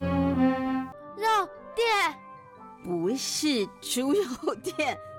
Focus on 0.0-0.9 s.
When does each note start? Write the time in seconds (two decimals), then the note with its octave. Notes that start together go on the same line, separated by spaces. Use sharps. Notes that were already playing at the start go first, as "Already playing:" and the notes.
Already playing: F2 C3 C#4
0.36 C4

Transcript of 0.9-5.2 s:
肉店。不是猪肉店，